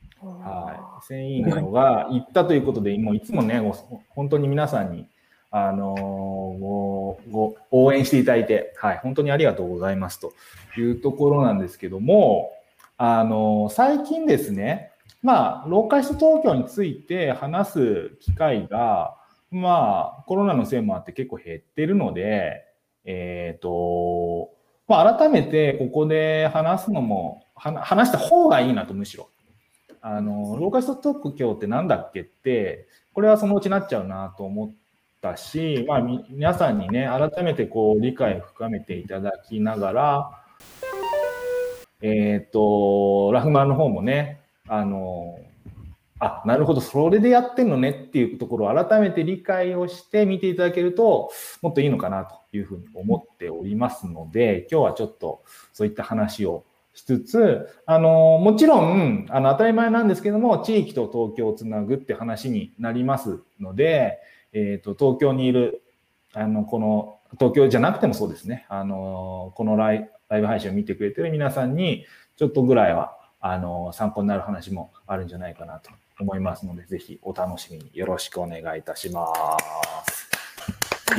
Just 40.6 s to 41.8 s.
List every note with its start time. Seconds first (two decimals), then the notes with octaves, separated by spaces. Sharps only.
40.83 C5
40.93 G4
41.03 A#5
41.13 D5
41.23 B4